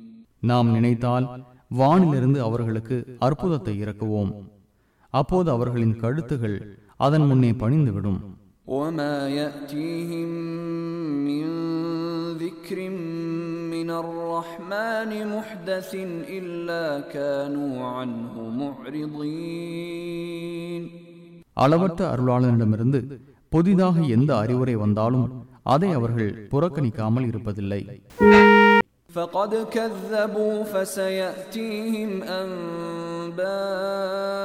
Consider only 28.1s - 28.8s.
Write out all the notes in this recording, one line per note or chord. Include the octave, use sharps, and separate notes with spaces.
G#3 A#4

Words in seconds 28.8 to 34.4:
فقد كذبوا فسيأتيهم أنباء